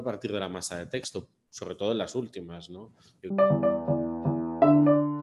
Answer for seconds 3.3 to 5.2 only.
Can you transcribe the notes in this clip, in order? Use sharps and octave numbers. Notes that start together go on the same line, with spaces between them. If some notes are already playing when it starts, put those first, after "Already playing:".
Already playing: G3
D5
E2
D5
E2 D5
E2
D3 E5
D5